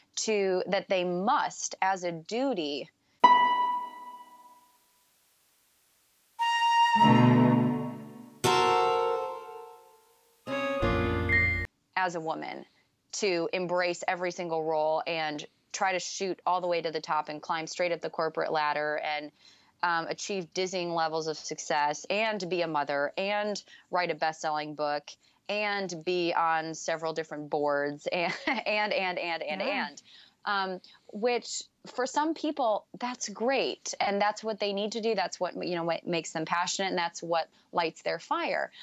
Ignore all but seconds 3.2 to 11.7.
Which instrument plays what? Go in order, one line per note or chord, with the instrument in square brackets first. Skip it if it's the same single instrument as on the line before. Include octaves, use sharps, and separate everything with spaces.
[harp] B5
[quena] A#5
[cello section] B2 D3 A3
[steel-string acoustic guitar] F#4 A4 A#4 C5
[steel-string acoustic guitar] C4 C#4 [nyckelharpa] C#5 D#6
[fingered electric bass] A1 F2 [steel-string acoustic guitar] A#3 C#4 F4 [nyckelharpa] D4
[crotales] A#6 C7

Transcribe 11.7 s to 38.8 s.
as a woman, to embrace every single role and try to shoot all the way to the top and climb straight up the corporate ladder and um, achieve dizzying levels of success and be a mother and write a best-selling book and be on several different boards and and and and and yeah. and um, which for some people that's great. And that's what they need to do. That's what you know what makes them passionate and that's what lights their fire.